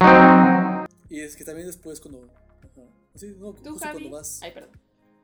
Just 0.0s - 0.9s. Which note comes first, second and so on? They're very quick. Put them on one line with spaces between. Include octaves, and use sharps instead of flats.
F#3 D#4 C4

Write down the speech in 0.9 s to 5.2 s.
Y es que también después cuando... Ajá. Sí, no, ¿Tú, justo Javi? cuando vas... Ay, perdón.